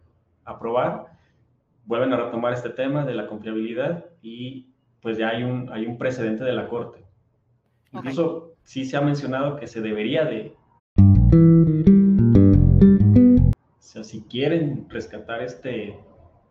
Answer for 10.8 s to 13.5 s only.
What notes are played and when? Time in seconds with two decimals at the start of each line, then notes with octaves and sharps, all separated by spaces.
10.98 G2
11.15 A#1
11.32 E3
11.67 D#3
11.87 G3
12.19 A#2
12.35 G2
12.53 F1
12.81 G3
13.00 G#2
13.16 B3
13.37 F1